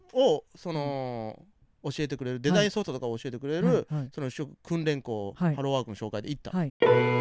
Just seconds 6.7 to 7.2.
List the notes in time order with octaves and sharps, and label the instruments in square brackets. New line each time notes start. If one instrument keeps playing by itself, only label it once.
[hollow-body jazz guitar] A#4
[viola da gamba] B2 [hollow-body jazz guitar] A4 B4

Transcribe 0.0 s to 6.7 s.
をその、教えてくれるデザインソフトとかを教えてくれる、はい。はい。その職訓練校、はい。ハローワークの紹介で行った、はい。